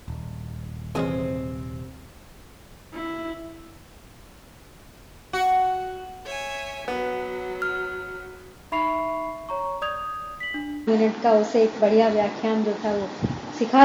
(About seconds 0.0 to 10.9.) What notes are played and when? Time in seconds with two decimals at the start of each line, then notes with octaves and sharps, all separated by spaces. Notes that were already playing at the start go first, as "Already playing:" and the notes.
0.08 D#1
0.95 E2 C3 G#3 C4 C#4 G#5
2.94 E4
5.33 F#4
6.24 C#5 E5 G#5
6.88 F#3 B3
7.62 F6
8.72 D#4 E5 B5 C#6 C7 F7
9.49 C#5 A#5 C#6
9.82 D5 D#6 G6 G#6 F7
10.40 B6 F#7
10.54 D4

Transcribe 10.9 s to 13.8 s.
मिनट का उसे एक बढ़िया व्याख्यान जो था वो सिखा